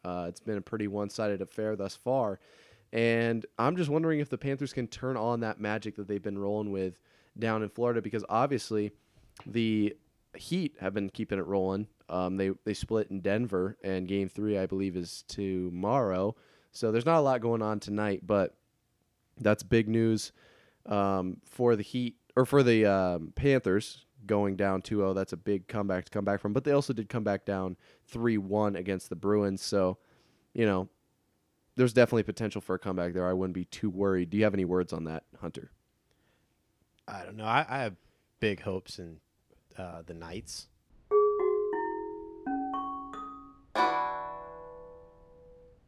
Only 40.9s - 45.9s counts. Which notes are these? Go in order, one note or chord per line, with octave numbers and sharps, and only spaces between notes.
G#4
F#4
E4
C#4
C#6
D#6
E3 D4 E4 F#4 B4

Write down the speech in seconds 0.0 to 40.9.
Uh, it's been a pretty one-sided affair thus far. And I'm just wondering if the Panthers can turn on that magic that they've been rolling with down in Florida because obviously the Heat have been keeping it rolling. Um, they they split in Denver, and Game Three I believe is tomorrow. So there's not a lot going on tonight, but that's big news um, for the Heat or for the um, Panthers going down 2-0. That's a big comeback to come back from. But they also did come back down 3-1 against the Bruins. So, you know, there's definitely potential for a comeback there. I wouldn't be too worried. Do you have any words on that, Hunter? I don't know. I, I have big hopes in uh, the Knights.